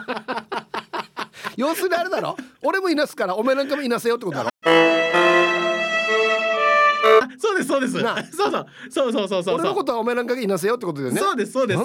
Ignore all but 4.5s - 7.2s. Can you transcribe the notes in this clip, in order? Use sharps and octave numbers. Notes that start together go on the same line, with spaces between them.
E3 E5
F3 E5
E5
A3
D5
A3